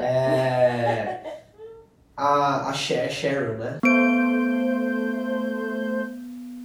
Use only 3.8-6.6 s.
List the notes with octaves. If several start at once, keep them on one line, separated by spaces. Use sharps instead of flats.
A3 B3 C5 G6 D7